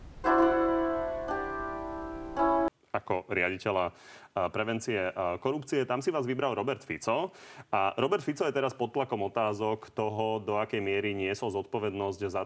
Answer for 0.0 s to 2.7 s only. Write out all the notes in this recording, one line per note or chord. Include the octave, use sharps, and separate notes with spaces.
D4 E4 F#4 C5
E4 D5 F#5
D4 G4
C#4 E4